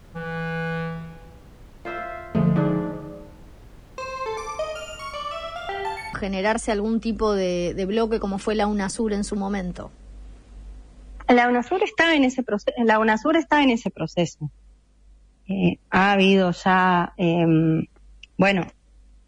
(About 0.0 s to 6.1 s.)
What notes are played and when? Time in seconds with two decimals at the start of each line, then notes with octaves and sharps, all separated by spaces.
0.15 E3
1.85 F4 C5 E5
2.35 D3 F3 G#3 A3
2.56 G#2 D4
3.98 C5
4.26 A4
4.37 D6
4.59 D#5
4.75 F6
4.99 C#6
5.14 D5
5.31 E5
5.56 F5
5.69 G4
5.85 A5
5.97 C#7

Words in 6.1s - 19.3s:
generarse algún tipo de, bloque como fue la UNASUR en su momento? La UNASUR está en ese proceso. La UNASUR está en ese proceso. Eh, ha habido ya, em, bueno,